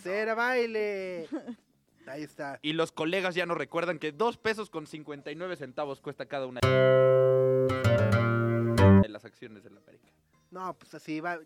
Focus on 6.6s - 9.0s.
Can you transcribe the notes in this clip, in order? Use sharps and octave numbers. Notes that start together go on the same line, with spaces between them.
C3
C3
A#2
A2
A#2
G2